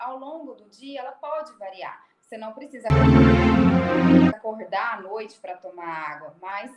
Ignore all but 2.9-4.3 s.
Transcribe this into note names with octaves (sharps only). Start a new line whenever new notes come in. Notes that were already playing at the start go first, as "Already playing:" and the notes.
Already playing: D#2 C#3 A3 C4 A4
F4
F#2 F3 C4
D#4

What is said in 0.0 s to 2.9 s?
ao longo do dia, ela pode variar. Você não precisa